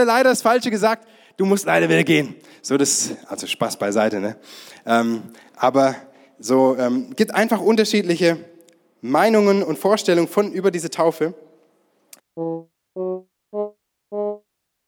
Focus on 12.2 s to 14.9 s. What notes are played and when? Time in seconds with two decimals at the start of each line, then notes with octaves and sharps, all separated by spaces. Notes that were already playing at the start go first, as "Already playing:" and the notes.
12.37 E3
12.96 F#3
13.54 G#3
14.12 G#3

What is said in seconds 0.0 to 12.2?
leider das Falsche gesagt, du musst leider wieder gehen. So das, also Spaß beiseite, ne? Ähm, aber so ähm, gibt einfach unterschiedliche Meinungen und Vorstellungen von über diese Taufe.